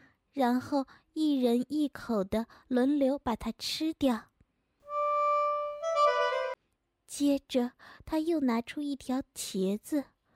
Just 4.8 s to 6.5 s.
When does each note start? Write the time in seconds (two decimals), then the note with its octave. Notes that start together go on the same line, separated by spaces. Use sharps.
4.85 D5
5.82 E5
5.95 D5
6.07 B4
6.19 B4
6.31 C5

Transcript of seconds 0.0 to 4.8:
然后一人一口的轮流把它吃掉。